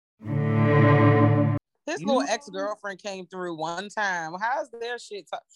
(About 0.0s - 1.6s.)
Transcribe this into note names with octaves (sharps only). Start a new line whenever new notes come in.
A2 D3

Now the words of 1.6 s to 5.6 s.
His You- little ex girlfriend came through one time. How's their shit? To-